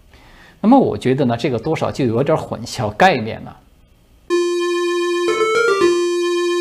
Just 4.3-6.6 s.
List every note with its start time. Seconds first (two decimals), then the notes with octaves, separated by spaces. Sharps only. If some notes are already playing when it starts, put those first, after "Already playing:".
Already playing: F4
5.28 A4
5.41 A4
5.55 A#4
5.68 G4
5.81 F4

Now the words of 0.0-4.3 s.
那么，我觉得呢，这个多少就有点混淆概念了。